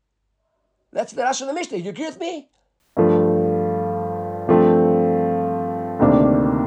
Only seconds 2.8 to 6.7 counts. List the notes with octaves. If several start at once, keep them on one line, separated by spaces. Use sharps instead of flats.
G2 F3 A3
G2 F3 A3 C4
D2 C3 D#3 A#3 D4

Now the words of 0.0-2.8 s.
That's the Rashi of the Mishnah. You agree with me?